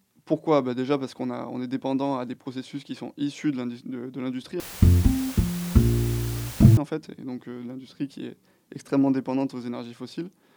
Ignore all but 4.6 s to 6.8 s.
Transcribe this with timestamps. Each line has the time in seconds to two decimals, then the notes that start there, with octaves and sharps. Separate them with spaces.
4.82 F2
5.05 C4
5.37 F3
5.75 A#1 F4
6.60 D#1 A2